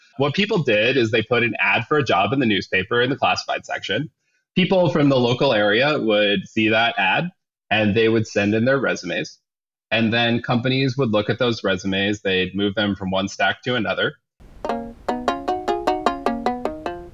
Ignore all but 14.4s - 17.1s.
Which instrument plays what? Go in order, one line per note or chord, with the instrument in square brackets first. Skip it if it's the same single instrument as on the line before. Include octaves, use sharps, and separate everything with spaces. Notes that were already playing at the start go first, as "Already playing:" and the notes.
[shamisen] D#4
A#3 C#4
B3 D#4
C#4 F4
D#4 F#4
F4 G#4
D#4 F#4
C#4 F4
A#3 C#4
B3
D#3
F3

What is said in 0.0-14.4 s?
What people did is they put an ad for a job in the newspaper in the classified section. People from the local area would see that ad and they would send in their resumes. And then companies would look at those resumes, they'd move them from one stack to another.